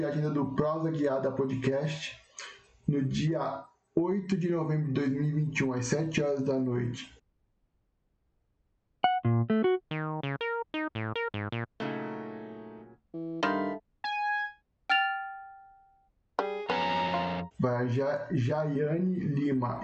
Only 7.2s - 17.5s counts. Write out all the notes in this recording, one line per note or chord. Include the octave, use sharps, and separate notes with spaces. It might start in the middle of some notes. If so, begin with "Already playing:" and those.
F#5
A#2
A3
F#4
D#3
C#3
A#4
D#4
A2
A#4
G#2
A#2
A#2 C#3 F#3 A3 D#4
E3
G2 D#3 A3 F5 B5 C6
G#5
G5 F6 A6 F7
G3 G#4
F2 B3 C#5 G#5 A#5
F4